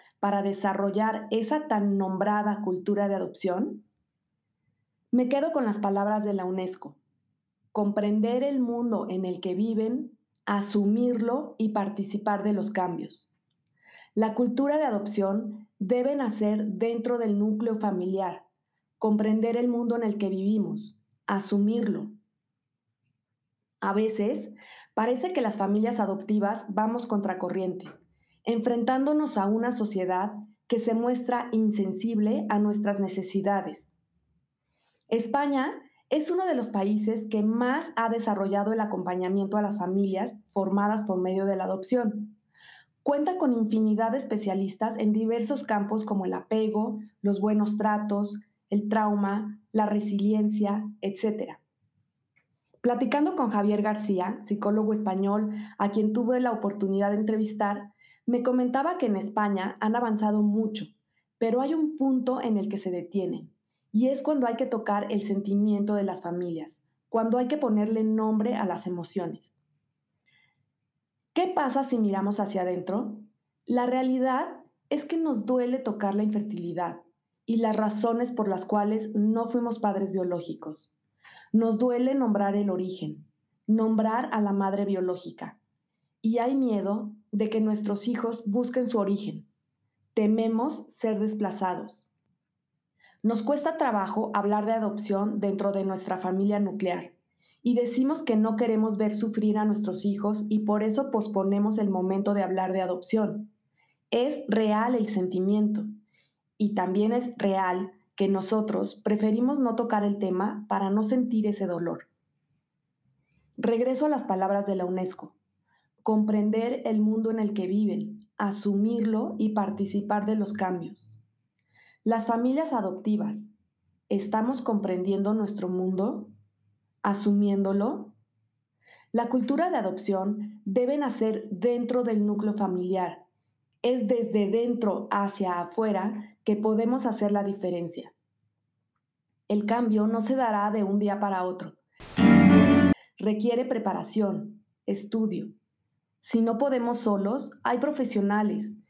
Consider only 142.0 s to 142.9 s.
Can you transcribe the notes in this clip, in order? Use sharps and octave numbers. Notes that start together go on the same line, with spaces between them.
F#2 D#3 G3 A#3
A#2 F#3 A3 D4